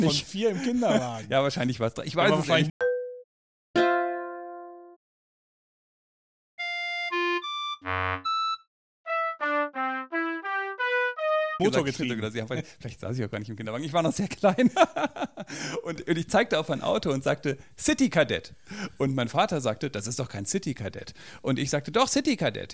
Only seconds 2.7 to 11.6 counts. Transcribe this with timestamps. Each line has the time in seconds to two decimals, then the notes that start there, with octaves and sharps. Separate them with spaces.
2.81 B4
3.76 F4 C5 E5
6.59 F5
7.11 F4
7.42 D6
7.84 F#2
8.25 E6
9.07 E5
9.40 D4
9.74 C4
10.11 E4
10.43 G4
10.79 B4
11.18 D#5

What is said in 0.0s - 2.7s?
Im Alter von vier im Kinderwagen. ja, wahrscheinlich war es. Ich weiß es nicht.